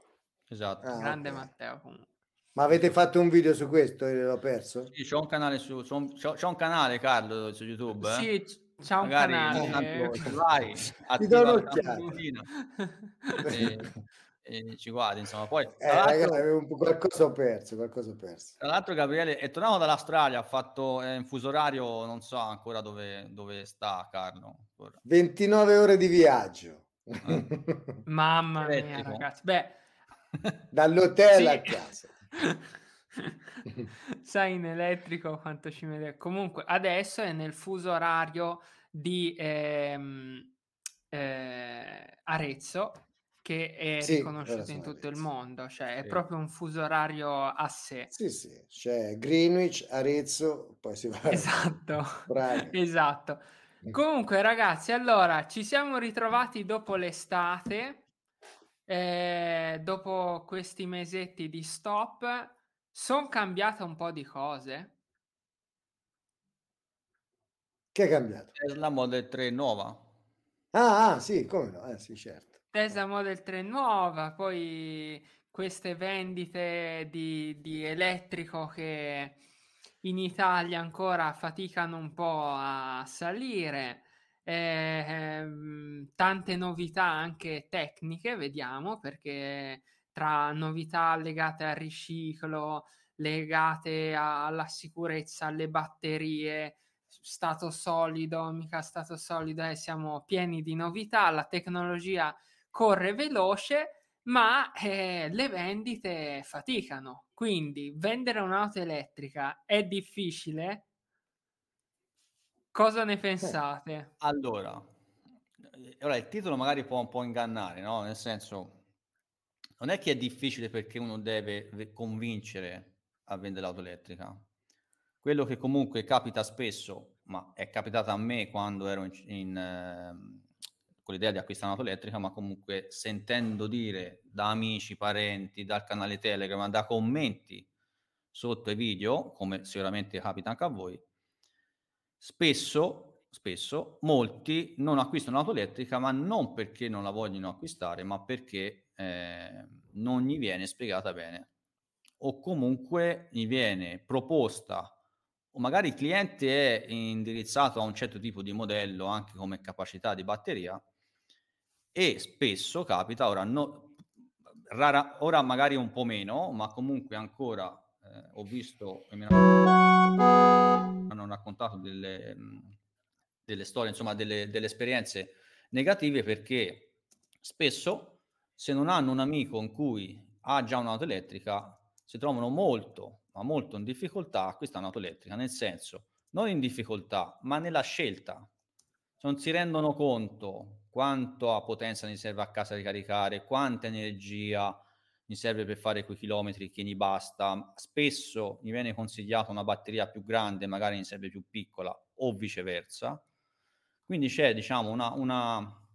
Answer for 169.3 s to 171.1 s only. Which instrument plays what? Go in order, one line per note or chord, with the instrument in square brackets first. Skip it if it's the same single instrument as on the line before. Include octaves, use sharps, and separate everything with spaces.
[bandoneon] E3 E4 C#5 [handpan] F#3
[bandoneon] F#5 C#6
B3 G#4